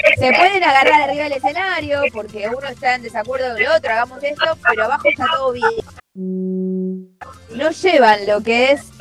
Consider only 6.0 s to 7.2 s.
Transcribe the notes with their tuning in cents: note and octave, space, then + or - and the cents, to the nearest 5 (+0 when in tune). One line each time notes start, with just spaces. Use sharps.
F#3 +15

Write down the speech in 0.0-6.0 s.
Se pueden agarrar arriba del escenario porque uno está en desacuerdo con el otro, hagamos esto, pero abajo está todo bien.